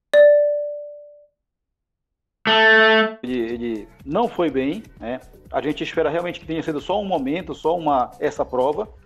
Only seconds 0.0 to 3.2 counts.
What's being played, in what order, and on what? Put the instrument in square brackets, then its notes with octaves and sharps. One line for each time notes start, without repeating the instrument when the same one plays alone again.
[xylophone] D5
[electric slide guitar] A3